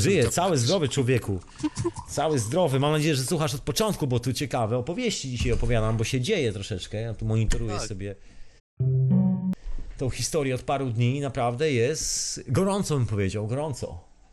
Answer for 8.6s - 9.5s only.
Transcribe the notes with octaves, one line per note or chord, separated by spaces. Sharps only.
C3
F#3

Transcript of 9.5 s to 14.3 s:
tą historię od paru dni naprawdę jest gorąco, bym powiedział, gorąco.